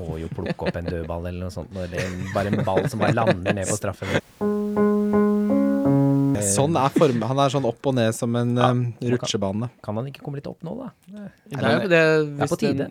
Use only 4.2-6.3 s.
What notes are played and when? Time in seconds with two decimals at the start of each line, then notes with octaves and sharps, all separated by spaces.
4.41 G#3
4.76 G#3
5.13 G#3
5.50 C#4
5.85 C#3